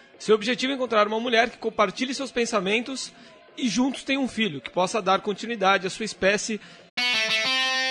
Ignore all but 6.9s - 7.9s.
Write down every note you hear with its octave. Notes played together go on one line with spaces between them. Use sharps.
B3
A3
A3
C4